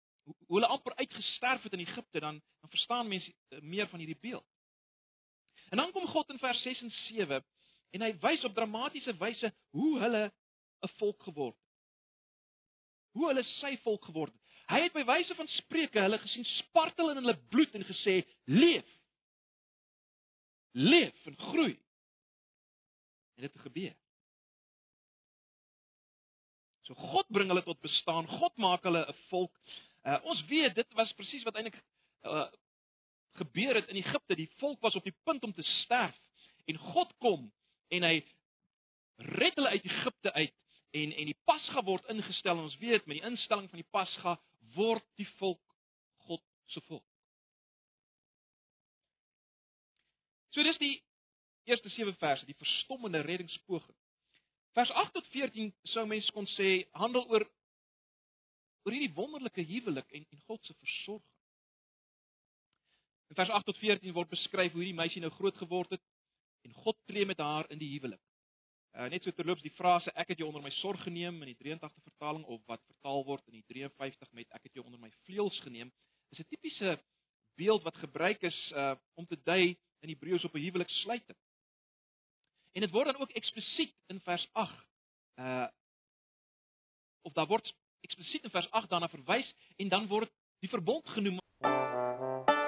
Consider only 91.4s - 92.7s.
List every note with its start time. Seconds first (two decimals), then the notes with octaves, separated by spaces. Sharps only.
91.63 C3 D4 A4 D5
91.91 B2
92.19 C3
92.48 D4 A4 D5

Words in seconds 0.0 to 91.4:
hoe, hoe hulle amper uitgesterf het in Egipte, dan dan verstaan mense uh, meer van hierdie beeld. En dan kom God in vers 6 en 7 en hy wys op dramatiese wyse hoe hulle 'n volk geword het. Hoe hulle sy volk geword het. Hy het by wyse van spreuke hulle gesien spartel in hulle bloed en gesê: "Leef! Leef en groei." En dit het gebeur. So God bring hulle tot bestaan. God maak hulle 'n volk. Uh, ons weet dit was presies wat eintlik uh, gebeur het in Egipte. Die volk was op die punt om te sterf en God kom en hy red hulle uit Egipte uit en en die Pasga word ingestel. Ons weet met die instelling van die Pasga word die volk God se volk. So dis die eerste 7 verse, die verstommende reddingspoging. Vers 8 tot 14 sou mens kon sê handel oor oor hierdie wonderlike huwelik en en God se versorging. In vers 8 tot 14 word beskryf hoe hierdie meisie nou groot geword het en God tree met haar in die huwelik. Uh, net so terloops die frase ek het jou onder my sorg geneem in die 83 vertaling of wat vertaal word in die 53 met ek het jou onder my vleuels geneem is 'n tipiese beeld wat gebruik is uh, om te dui in Hebreëus op 'n huweliksluiting. En dit word dan ook eksplisiet in vers 8 uh of daar word eksplisiet in vers 8 daarna verwys en dan word die verbond genoem